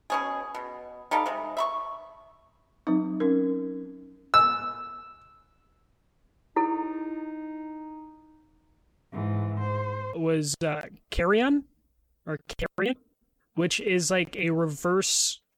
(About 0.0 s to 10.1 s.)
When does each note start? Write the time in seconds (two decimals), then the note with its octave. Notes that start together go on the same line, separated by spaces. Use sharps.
0.10 B2 C#4 G#4
0.55 B2
1.11 G3 D#4 A4 F5
1.26 C3 G#3
1.57 E5 B5 C#6
2.87 F#3 C4 D#4
3.20 C#4 A#4
4.34 E6
6.56 D#4 E4 A4
9.12 G#2 E3
9.60 C5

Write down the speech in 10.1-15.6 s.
was Carrion or Carrion, which is like a reverse